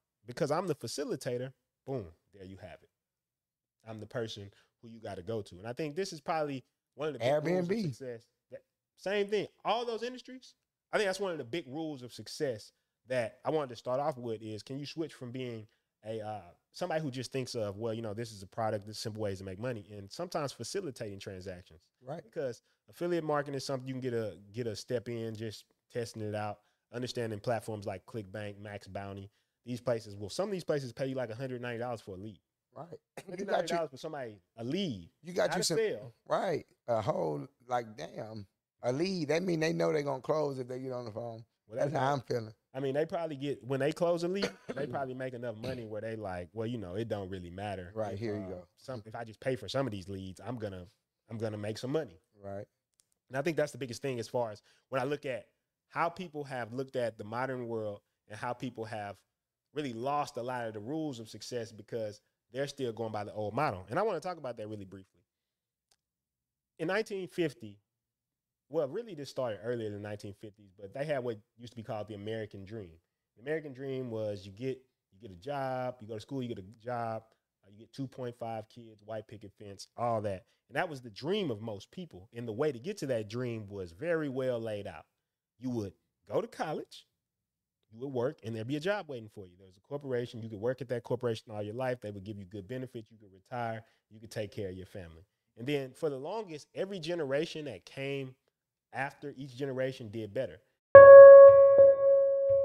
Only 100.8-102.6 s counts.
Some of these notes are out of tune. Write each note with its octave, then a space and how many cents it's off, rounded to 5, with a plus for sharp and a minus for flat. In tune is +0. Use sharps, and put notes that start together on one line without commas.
C#5 +0
C#5 -10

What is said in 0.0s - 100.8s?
because I'm the facilitator, boom, there you have it. I'm the person who you got to go to, and I think this is probably one of the Airbnb. success. That, same thing. All those industries. I think that's one of the big rules of success that I wanted to start off with is can you switch from being a uh, somebody who just thinks of well, you know, this is a product, this simple ways to make money, and sometimes facilitating transactions Right. because affiliate marketing is something you can get a get a step in just testing it out understanding platforms like clickbank max bounty these places well some of these places pay you like $190 for a lead Right. You got you. for somebody a lead You got not you some. sale. Right. A whole like damn a lead. That mean they know they're gonna close if they get on the phone. Well, That's how I'm feeling. I mean they probably get when they close a lead they probably make enough money where they like well you know it don't really matter Right, if, here you uh, go. some if i just pay for some of these leads i'm gonna i'm gonna make some money Right. And I think that's the biggest thing as far as when I look at how people have looked at the modern world and how people have really lost a lot of the rules of success because they're still going by the old model. And I want to talk about that really briefly. In 1950, well, really this started earlier than 1950s, but they had what used to be called the American Dream. The American Dream was you get you get a job, you go to school, you get a job, uh, you get 2.5 kids, white picket fence, all that. And that was the dream of most people. And the way to get to that dream was very well laid out. You would go to college, you would work, and there'd be a job waiting for you. There was a corporation. You could work at that corporation all your life. They would give you good benefits. You could retire. You could take care of your family. And then for the longest, every generation that came after each generation did better.